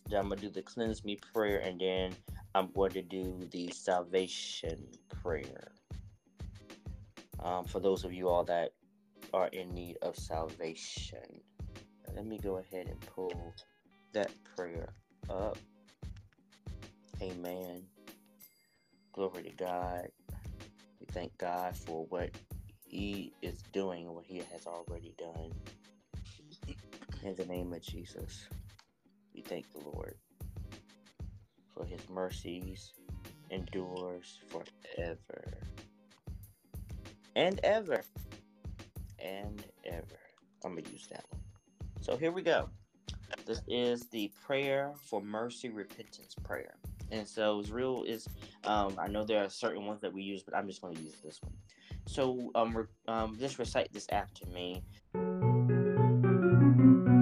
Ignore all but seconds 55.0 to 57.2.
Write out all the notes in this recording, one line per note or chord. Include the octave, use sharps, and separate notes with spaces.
F#3 A4
B2 A4
F#3 G#4
G#4
B2 A4
F#3 G4
F4
B2
C#4
F#3 C4
B2 B3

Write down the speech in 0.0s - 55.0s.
Then I'm gonna do the cleanse me prayer, and then I'm going to do the salvation prayer. Um, for those of you all that are in need of salvation, let me go ahead and pull that prayer up. Amen. Glory to God. We thank God for what He is doing, what He has already done. In the name of Jesus, we thank the Lord for his mercies endures forever and ever and ever. I'm going to use that one. So here we go. This is the prayer for mercy repentance prayer. And so it's real is um, I know there are certain ones that we use, but I'm just going to use this one. So um, re- um, just recite this after me.